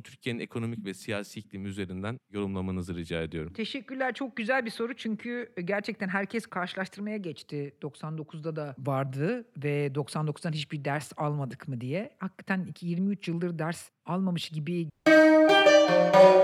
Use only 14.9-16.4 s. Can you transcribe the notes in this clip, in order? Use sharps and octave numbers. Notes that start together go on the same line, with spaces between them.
D#4
G4
D5
F3
F#3